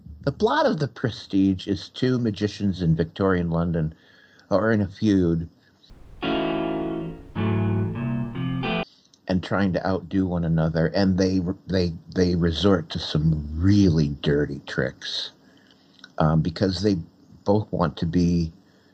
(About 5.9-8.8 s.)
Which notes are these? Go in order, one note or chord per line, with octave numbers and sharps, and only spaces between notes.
E3 A3 C#4 D#4 F4 F#4
G#2 E3 F#3 A3
C2 A#2
C3 F3
F3 A3 B3 G4